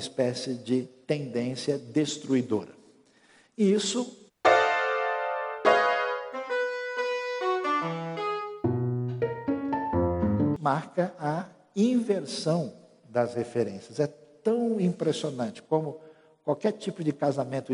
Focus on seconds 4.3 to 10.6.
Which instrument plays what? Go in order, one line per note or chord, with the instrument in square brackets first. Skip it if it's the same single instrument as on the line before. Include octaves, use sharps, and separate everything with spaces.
[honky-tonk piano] A4 C5 D5 D#5 F5 F#5
G#4 B4 C#5 D#5 F5
[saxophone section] C4
B4
B4
F#4
D4
E3
G#4
[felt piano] B2
A#4
C#4
A5
F2
G#2
D3